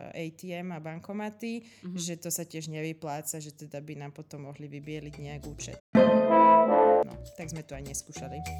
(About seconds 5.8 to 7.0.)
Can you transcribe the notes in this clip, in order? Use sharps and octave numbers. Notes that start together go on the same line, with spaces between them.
A3 C5 D#5
E3 C4 E4
F2 D4